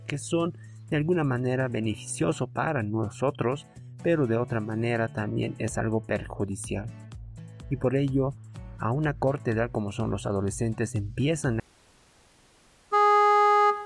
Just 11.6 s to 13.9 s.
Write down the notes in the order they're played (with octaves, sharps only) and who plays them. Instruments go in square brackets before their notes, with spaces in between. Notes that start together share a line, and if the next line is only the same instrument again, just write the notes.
[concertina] G#4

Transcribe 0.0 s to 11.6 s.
que son de alguna manera beneficiosos para nosotros, pero de otra manera también es algo perjudicial. Y por ello a una corta edad como son los adolescentes empiezan